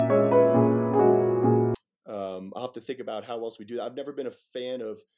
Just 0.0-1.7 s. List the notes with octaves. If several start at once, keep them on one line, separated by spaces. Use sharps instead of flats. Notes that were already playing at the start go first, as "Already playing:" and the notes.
Already playing: A#2 E5
G#3 C#5
B4
A#2 G#4
G#4
G#3 F#4
A#2 G#4